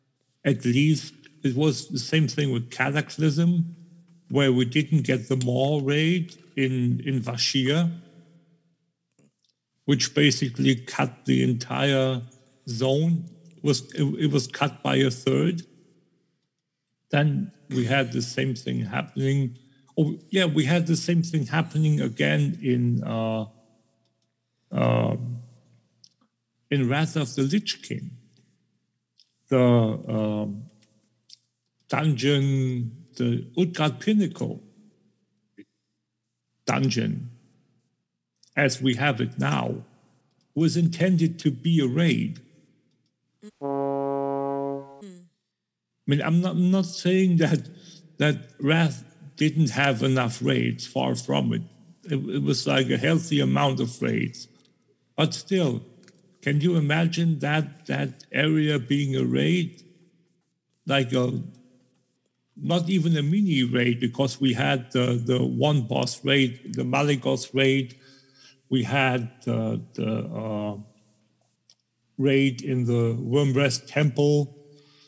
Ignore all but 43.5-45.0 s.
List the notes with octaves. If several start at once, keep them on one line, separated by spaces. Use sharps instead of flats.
C#3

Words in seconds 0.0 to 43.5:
at least it was the same thing with Cataclysm, where we didn't get the Maw raid in in Vashj'ir, which basically cut the entire zone. It was it, it was cut by a third. Then we had the same thing happening. Oh yeah, we had the same thing happening again in uh, um in Wrath of the Lich King. The um, dungeon, the Utgard Pinnacle dungeon, as we have it now, was intended to be a raid.